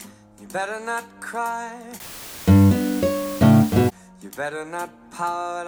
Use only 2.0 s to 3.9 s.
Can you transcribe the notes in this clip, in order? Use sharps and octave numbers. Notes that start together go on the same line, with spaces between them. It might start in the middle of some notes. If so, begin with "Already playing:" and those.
G2
B3
C#5
A2 C#3 D4
G#2 B2